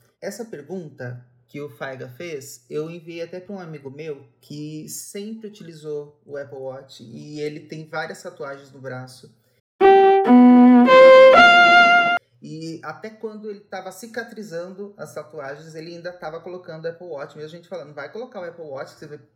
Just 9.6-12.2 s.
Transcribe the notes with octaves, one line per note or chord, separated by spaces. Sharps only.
G4
B3
C5
F5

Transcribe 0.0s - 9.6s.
Essa pergunta que o Faiga fez, eu enviei até para um amigo meu que sempre utilizou o Apple Watch e ele tem várias tatuagens no braço.